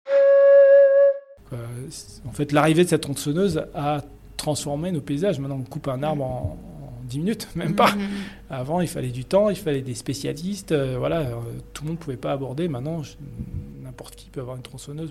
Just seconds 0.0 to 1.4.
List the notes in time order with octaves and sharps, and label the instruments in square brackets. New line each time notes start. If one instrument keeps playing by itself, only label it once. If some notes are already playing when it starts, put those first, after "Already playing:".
[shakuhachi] C#5